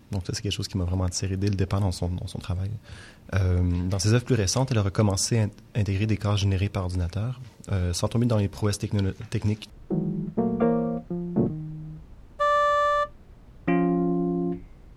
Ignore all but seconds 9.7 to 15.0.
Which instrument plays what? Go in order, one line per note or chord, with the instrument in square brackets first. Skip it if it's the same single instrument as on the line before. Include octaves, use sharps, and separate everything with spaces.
[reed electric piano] D#3 E3 F#3 G#3
A#2 F#3 A3 A#3
E3 A#3 C5 C#5 F5 D6
F3
F#2 A#2 C#3 E3 F#3 A3
D#3
[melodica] D5
[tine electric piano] F3 C#4 F4